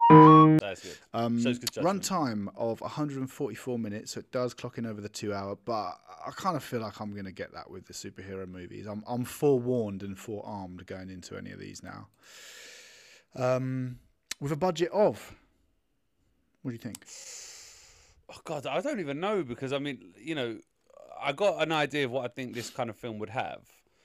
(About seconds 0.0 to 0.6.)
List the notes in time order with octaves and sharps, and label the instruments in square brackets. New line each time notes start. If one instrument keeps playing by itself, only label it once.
[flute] A#5
[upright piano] D#3 [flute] B5
[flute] C#6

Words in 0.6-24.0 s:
That's good. Um, good run time of 144 minutes, so it does clock in over the two hour. But I kind of feel like I'm going to get that with the superhero movies. I'm I'm forewarned and forearmed going into any of these now. Um, with a budget of, what do you think? Oh God, I don't even know because I mean, you know, I got an idea of what I think this kind of film would have,